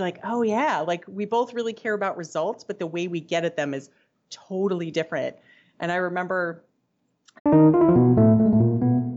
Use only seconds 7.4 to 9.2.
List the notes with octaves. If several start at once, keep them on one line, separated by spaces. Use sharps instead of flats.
D4
D#3 D#4
F4
E4
F3 F4
B2 B3
A2 A3
A3
G#3
A2 A3
A#2 A#3
B2 B3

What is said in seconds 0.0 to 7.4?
like, oh yeah, like we both really care about results, but the way we get at them is totally different. And I remember